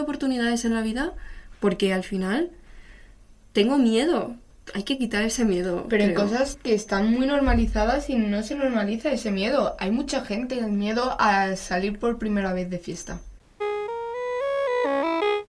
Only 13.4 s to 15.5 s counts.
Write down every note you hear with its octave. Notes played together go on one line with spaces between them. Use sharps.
G#4
A#4
B4
C#5
B4
C#4
E4
G#4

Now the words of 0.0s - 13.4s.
oportunidades en la vida porque al final tengo miedo. Hay que quitar ese miedo. Pero en cosas que están muy normalizadas y no se normaliza ese miedo. Hay mucha gente, el miedo a salir por primera vez de fiesta.